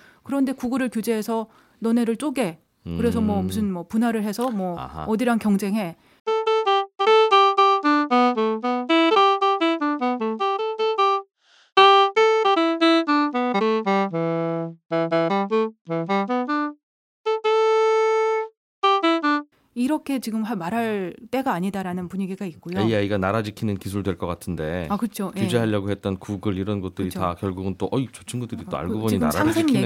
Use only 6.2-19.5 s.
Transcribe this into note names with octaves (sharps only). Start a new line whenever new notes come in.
A4
A4
G4
G4
A4
G4
G4
D4
B3
A3
B3
E4
A4
G4
G4
E4
D4
B3
A3
G4
A4
A4
G4
G4
A4
G4
E4
E4
D4
B3
G3
A3
G3
E3
E3
E3
G3
A3
E3
G3
B3
D4
A4
A4
G4
E4
D4